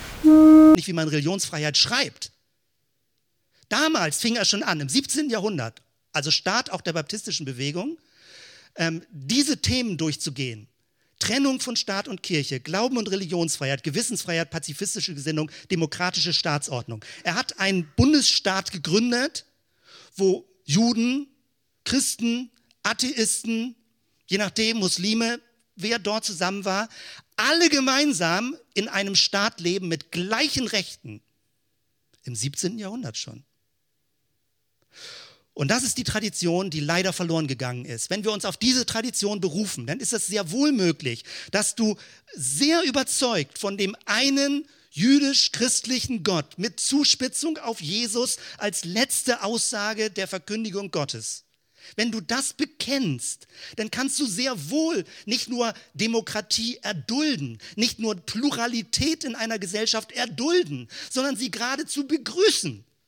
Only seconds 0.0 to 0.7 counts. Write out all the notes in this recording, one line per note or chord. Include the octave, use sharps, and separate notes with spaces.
D#4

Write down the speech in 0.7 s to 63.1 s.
nicht, wie man Religionsfreiheit schreibt. Damals fing er schon an, im 17. Jahrhundert, also Start auch der baptistischen Bewegung, ähm, diese Themen durchzugehen. Trennung von Staat und Kirche, Glauben und Religionsfreiheit, Gewissensfreiheit, pazifistische Gesinnung, demokratische Staatsordnung. Er hat einen Bundesstaat gegründet, wo Juden, Christen, Atheisten, je nachdem Muslime, wer dort zusammen war, alle gemeinsam in einem Staat leben mit gleichen Rechten. Im 17. Jahrhundert schon. Und das ist die Tradition, die leider verloren gegangen ist. Wenn wir uns auf diese Tradition berufen, dann ist es sehr wohl möglich, dass du sehr überzeugt von dem einen jüdisch-christlichen Gott mit Zuspitzung auf Jesus als letzte Aussage der Verkündigung Gottes. Wenn du das bekennst, dann kannst du sehr wohl nicht nur Demokratie erdulden, nicht nur Pluralität in einer Gesellschaft erdulden, sondern sie geradezu begrüßen.